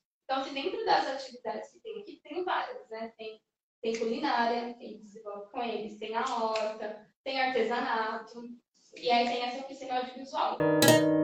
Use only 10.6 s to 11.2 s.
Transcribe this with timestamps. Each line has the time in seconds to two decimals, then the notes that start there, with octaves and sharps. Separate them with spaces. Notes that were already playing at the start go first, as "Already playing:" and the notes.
Already playing: G2 D#3
10.82 C#4
10.88 D#4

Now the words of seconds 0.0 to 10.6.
Então, assim, dentro das atividades que tem aqui, tem várias, né? Tem, tem culinária, que a desenvolve com eles, tem a horta, tem artesanato, e aí tem essa oficina audiovisual.